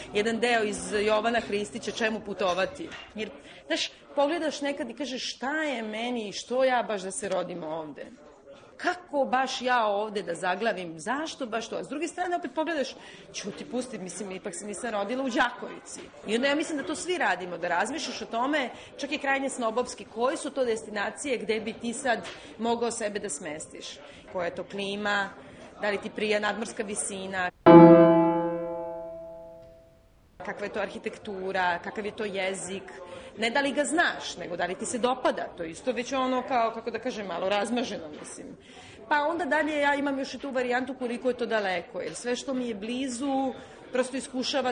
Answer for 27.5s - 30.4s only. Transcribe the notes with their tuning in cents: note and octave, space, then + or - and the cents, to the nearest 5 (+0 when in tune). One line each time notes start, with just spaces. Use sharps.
F3 -40 E4 +0